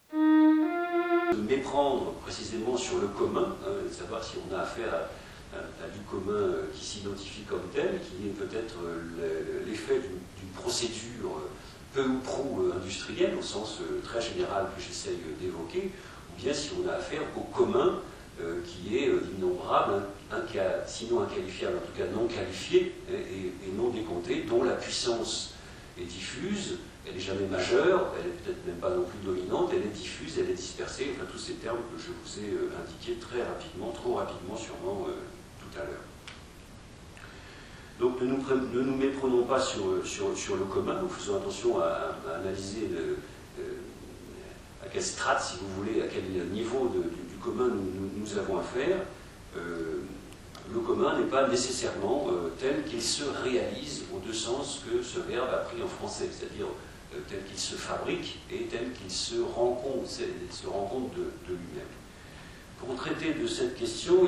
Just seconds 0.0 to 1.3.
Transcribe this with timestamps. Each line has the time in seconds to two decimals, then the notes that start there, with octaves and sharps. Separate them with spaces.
0.12 D#4
0.68 F4